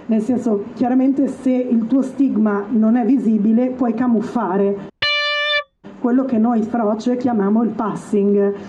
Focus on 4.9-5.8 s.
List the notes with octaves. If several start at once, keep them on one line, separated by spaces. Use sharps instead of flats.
D5